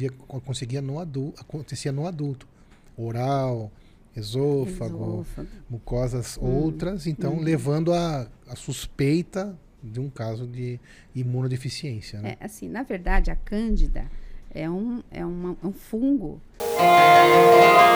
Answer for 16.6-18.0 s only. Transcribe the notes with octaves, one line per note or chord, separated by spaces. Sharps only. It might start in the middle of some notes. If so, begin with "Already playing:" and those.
Already playing: G#3 A#3
F3 F4
D#3
D#3
F3
G3 F4
G#3
A#3